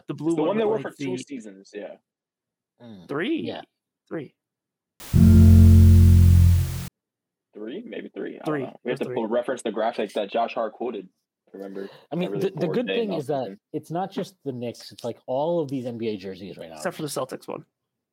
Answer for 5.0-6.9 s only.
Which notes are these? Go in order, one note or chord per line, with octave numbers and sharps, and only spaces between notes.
F1 F3 A3